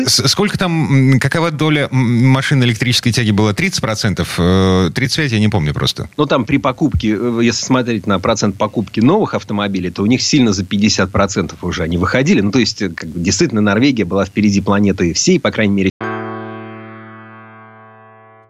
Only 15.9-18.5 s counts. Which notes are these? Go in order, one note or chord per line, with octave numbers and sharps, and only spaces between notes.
A2 F#4 A4 G6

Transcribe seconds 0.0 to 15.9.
А сколько там, какова доля машин электрической тяги была? 30%? 35% э, я не помню просто. Ну, там при покупке, э, если смотреть на процент покупки новых автомобилей, то у них сильно за 50% уже они выходили. Ну, то есть, э, как бы, действительно, Норвегия была впереди планеты всей, по крайней мере,